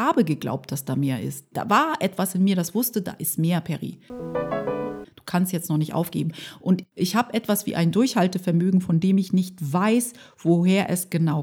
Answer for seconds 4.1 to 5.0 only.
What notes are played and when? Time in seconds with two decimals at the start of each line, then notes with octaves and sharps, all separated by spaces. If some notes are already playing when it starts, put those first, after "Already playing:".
Already playing: B3
4.19 E3
4.35 C#3 B4 D5
4.51 G#3 C#5 E5
4.67 D3 B4 D5
4.83 G#3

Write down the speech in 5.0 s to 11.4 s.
Du kannst jetzt noch nicht aufgeben. Und ich habe etwas wie ein Durchhaltevermögen, von dem ich nicht weiß, woher es genau